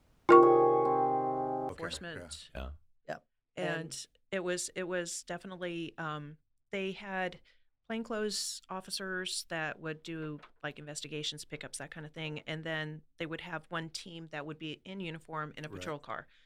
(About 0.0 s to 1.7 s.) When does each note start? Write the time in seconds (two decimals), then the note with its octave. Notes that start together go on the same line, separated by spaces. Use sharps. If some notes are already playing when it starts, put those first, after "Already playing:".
0.29 C3 D#3 F4 A#4 C#6
0.42 C3 G#4 C#5
0.85 C4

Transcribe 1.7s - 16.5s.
Enforcement, Yeah. and, And- it was it was definitely um, they had plainclothes officers that would do like investigations, pickups, that kind of thing, and then they would have one team that would be in uniform in a Right. patrol car.